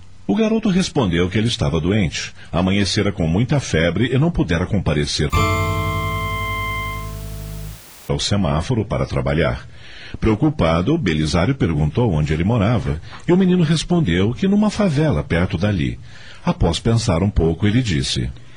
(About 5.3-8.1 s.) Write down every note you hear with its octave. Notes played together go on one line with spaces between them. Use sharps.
G#1 F#2 D#3 A3 A5 C6 D6